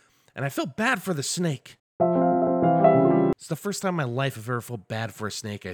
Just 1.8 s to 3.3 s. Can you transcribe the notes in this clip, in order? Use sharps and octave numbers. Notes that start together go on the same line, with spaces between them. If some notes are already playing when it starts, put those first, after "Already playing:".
F3 E5
C4
F5
F3
C4 E5
E3 F5
G3
E5
C#3
F4
G3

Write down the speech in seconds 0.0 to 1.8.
And I feel bad for the snake.